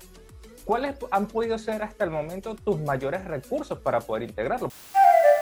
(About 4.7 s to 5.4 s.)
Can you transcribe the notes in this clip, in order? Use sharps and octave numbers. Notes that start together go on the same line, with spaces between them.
G5
F5
E5
D5